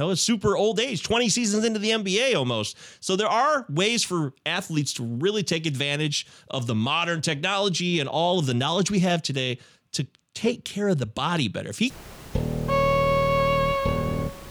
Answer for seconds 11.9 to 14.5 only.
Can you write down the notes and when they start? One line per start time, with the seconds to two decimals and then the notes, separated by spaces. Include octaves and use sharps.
12.35 D#1
12.70 C#5
13.85 D#1 F#2